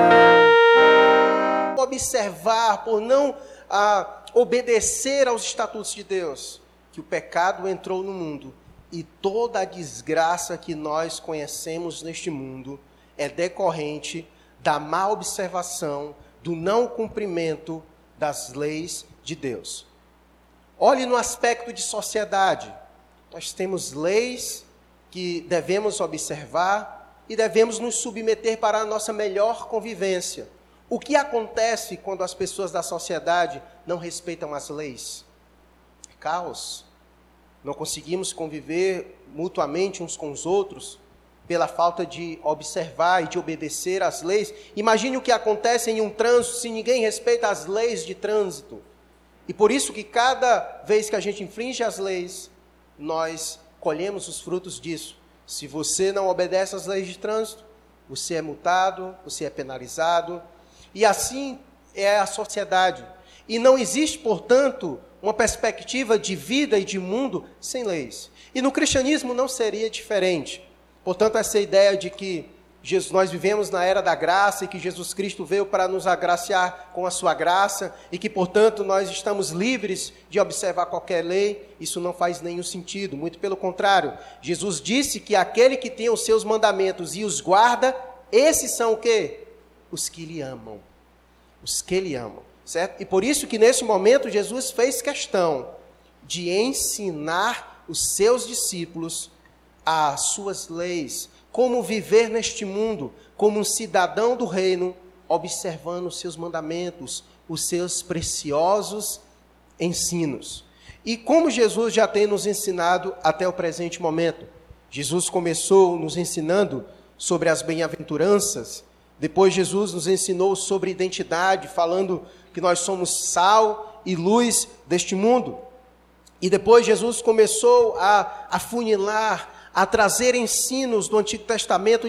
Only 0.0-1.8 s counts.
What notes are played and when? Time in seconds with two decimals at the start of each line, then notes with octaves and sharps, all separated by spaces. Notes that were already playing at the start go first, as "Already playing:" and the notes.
Already playing: A#2 F3 A#3 D#4
0.10 A#4
0.76 G3 C4 D#4